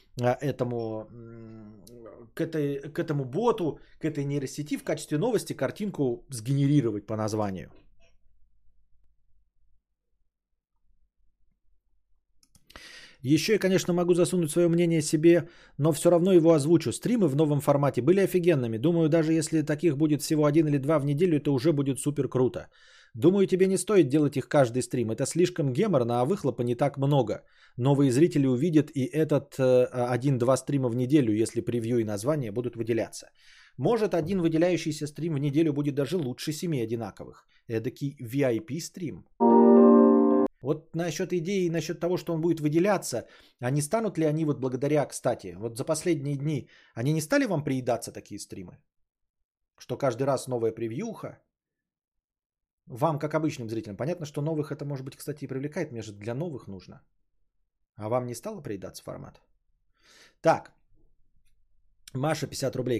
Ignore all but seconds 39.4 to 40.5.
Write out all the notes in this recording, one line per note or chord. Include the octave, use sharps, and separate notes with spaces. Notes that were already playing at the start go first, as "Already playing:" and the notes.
Already playing: A#2 G3 A#3 A#4
D4 D5
C4 C5
C3